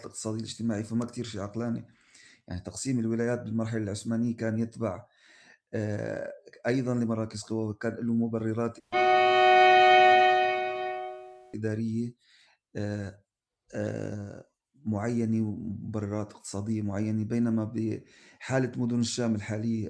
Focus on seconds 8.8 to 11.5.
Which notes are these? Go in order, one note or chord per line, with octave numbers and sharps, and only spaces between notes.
F#4 D#5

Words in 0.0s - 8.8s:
الاقتصادية الاجتماعية فما كتير شيء عقلاني. يعني تقسيم الولايات بالمرحلة العثمانية كان يتبع آه، أيضا لمراكز قوة كان له مبررات